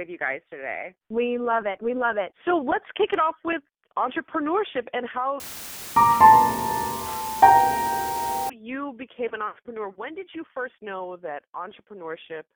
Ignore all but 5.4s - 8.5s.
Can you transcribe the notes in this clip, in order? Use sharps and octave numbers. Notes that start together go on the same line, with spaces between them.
A#5 D6
A5 C6
G5 A#5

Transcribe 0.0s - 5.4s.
with you guys today. We love it. We love it. So let's kick it off with entrepreneurship and how